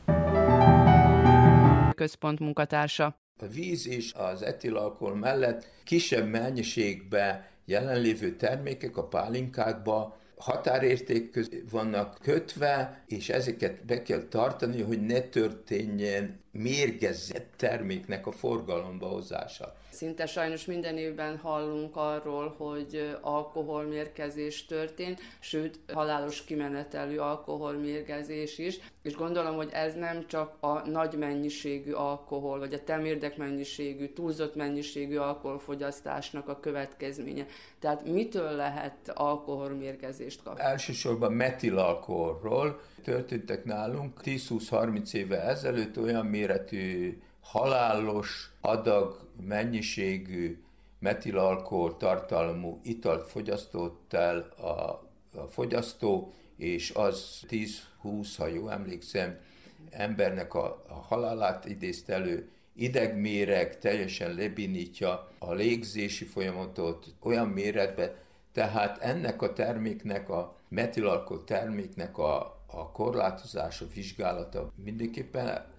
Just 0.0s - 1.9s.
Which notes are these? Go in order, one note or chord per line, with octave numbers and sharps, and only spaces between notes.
E2 D5
G3 D5
E5
B2 A5
G5
E2
E2 F#5
G3
B2 G5
E2
D2 A5